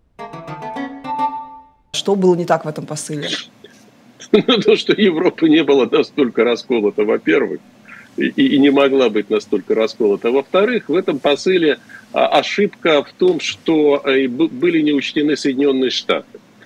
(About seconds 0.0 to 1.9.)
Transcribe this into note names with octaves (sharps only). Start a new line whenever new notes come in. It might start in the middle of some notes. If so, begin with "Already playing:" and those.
G#3 A#3
E3 F#3
D#3 F3
A3 B3
B3 C#4
C4 D4
C4 D4